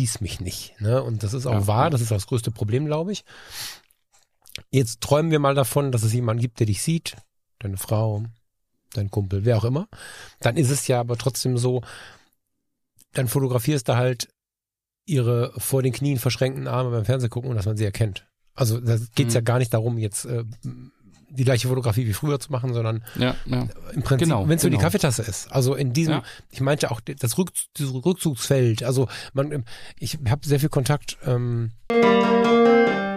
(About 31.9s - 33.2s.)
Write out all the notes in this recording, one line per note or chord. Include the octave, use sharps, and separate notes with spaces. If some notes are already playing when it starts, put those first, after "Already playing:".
Already playing: A#3
G3
A#3
A#3
C4
G3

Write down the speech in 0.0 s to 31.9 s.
siehst mich nicht. Ne? Und das ist auch ja, wahr, das ist das größte Problem, glaube ich. Jetzt träumen wir mal davon, dass es jemanden gibt, der dich sieht, deine Frau, dein Kumpel, wer auch immer. Dann ist es ja aber trotzdem so, dann fotografierst du halt ihre vor den Knien verschränkten Arme beim Fernsehgucken und dass man sie erkennt. Also da geht es mhm. ja gar nicht darum, jetzt äh, die gleiche Fotografie wie früher zu machen, sondern ja, ja. im Prinzip, genau, wenn es genau. nur die Kaffeetasse ist. Also in diesem, ja. ich meinte auch das Rück, Rückzugsfeld. Also man, ich habe sehr viel Kontakt ähm,